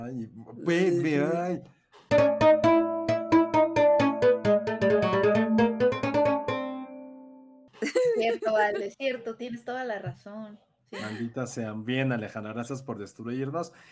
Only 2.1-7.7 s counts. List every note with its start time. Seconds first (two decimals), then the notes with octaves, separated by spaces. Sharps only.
2.11 D4
2.18 C#4
2.41 D#4
2.64 E4
3.09 E4
3.32 E4
3.54 D#4
3.76 D4
4.00 C#4
4.22 B3
4.45 G#3
4.67 A3
4.82 G3
4.90 G#3
5.02 F#3
5.13 G3
5.23 G#3
5.35 A3
5.58 A#3
5.80 B3
5.92 C4
6.03 C#4
6.14 D4
6.25 C#4
6.48 C4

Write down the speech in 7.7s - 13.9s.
Cierto, vale, cierto, tienes toda la razón. Sí. Malditas sean bien, Alejandra, gracias por destruirnos.